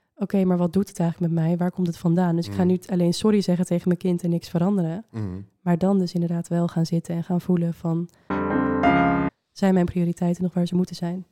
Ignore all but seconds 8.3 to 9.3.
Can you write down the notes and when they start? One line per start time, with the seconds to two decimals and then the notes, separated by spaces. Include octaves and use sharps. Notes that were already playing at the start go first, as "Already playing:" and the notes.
Already playing: F2 D3 G3 C4
8.50 F2 D3 G3 C4
8.83 C#2 C#3 F3 F5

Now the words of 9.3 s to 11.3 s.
zijn mijn prioriteiten nog waar ze moeten zijn?